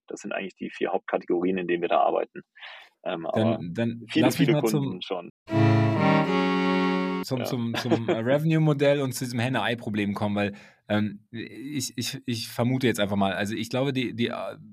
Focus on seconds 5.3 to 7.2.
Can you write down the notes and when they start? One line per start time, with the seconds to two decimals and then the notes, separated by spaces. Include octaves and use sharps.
5.50 A2 C#3 E4
5.97 D#3 G3 C#4
6.30 F#3 C#4 G#4